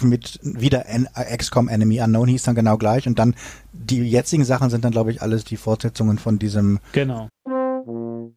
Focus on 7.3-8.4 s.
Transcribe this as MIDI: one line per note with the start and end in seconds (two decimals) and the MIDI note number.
7.47 7.77 60
7.87 8.22 46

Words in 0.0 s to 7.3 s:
genau. mit wieder N XCOM Enemy Unknown hieß dann genau gleich und dann die jetzigen Sachen sind dann, glaube ich, alles die Fortsetzungen von diesem genau.